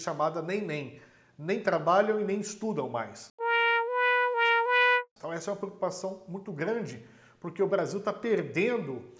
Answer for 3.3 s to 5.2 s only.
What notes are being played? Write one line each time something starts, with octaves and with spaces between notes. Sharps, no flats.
A#4
B4
A#4
B4